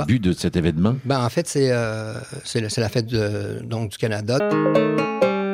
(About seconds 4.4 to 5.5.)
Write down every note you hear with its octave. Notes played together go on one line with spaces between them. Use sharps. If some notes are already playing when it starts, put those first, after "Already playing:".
Already playing: G#3
D#3
C5
A3 C#5
C#4 C#5
G3 C5